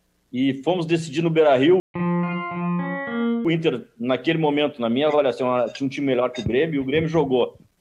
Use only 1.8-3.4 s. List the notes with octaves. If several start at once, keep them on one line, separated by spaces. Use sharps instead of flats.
F3
F4
F3
C#4
A#3